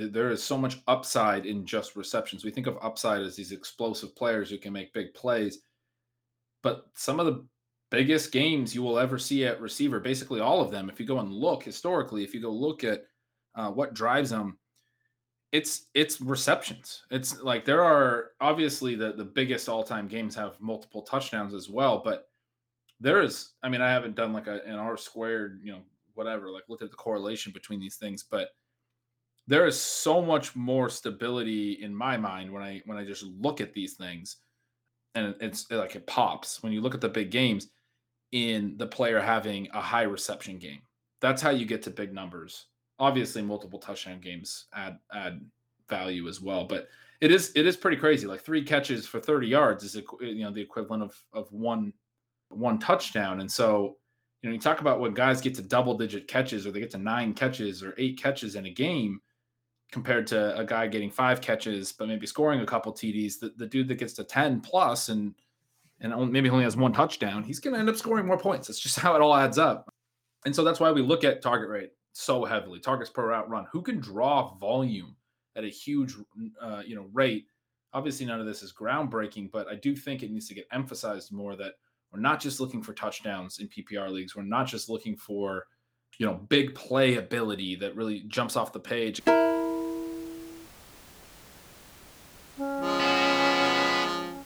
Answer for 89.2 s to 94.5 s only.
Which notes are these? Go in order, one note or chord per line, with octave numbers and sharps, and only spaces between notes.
E4 A#4
C#4
F3 G#3
B3 F#4